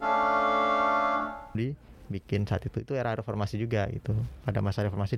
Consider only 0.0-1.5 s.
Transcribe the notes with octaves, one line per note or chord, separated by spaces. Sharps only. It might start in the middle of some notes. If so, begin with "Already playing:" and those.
A3 C#4 D4 A4 F5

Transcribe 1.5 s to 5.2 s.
dibikin saat itu itu era reformasi juga gitu. Pada masa reformasi